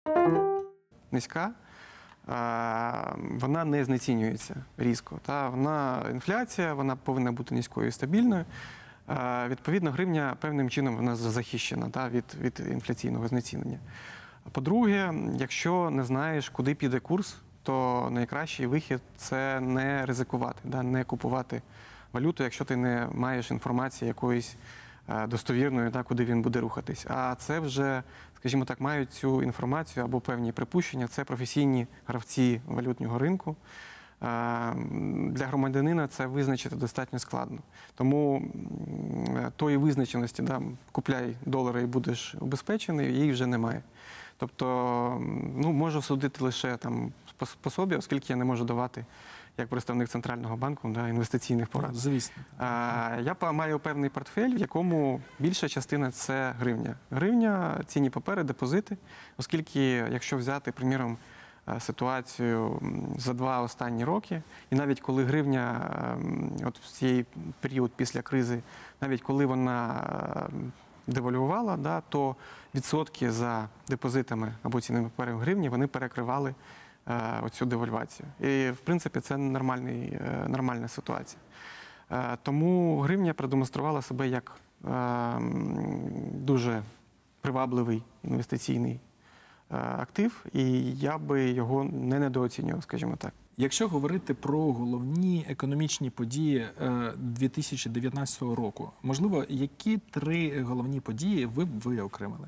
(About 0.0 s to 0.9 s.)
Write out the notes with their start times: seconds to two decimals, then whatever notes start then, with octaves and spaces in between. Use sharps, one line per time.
0.06 D#4
0.16 F4
0.25 E3
0.35 G4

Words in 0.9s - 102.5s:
низька, вона не знецінюється різко. Та вона інфляція, вона повинна бути низькою і стабільною. Відповідно, гривня певним чином вона захищена та, від, від інфляційного знецінення. По-друге, якщо не знаєш, куди піде курс, то найкращий вихід це не ризикувати, да, не купувати валюту, якщо ти не маєш інформації якоїсь е, достовірної, куди він буде рухатись. А це вже, скажімо так, мають цю інформацію або певні припущення. Це професійні гравці валютного ринку. е, для громадянина це визначити достатньо складно. Тому тої визначеності, да, купляй долари і будеш убезпечений, її вже немає. Тобто, ну, можу судити лише там по, собі, оскільки я не можу давати як представник центрального банку да, інвестиційних порад. Звісно. А, Я маю певний портфель, в якому більша частина це гривня. Гривня, цінні папери, депозити, оскільки, якщо взяти, приміром, е, ситуацію за два останні роки, і навіть коли гривня, ем, от в цей період після кризи, навіть коли вона ем, девальвувала, да, то відсотки за депозитами або цінними паперами в гривні вони перекривали оцю девальвацію. І, в принципі, це нормальний, е, нормальна ситуація. Е, Тому гривня продемонструвала себе як е, дуже привабливий інвестиційний е, актив, і я би його не недооцінював, скажімо так. Якщо говорити про головні економічні події е, 2019 року, можливо, які три головні події ви б виокремили?